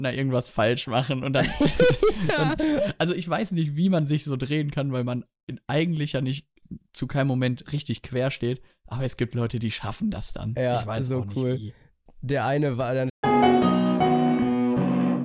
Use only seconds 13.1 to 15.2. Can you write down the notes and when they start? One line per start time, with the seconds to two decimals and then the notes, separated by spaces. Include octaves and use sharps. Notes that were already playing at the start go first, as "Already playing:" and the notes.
13.24 C#3 B3 G#4 G#5
13.43 F#4 F#5
13.62 B2 F#3 B3 D#4 D#5
14.00 D#3 B3 F#4 F#5
14.39 B2 B3
14.77 C#3 F#3 B3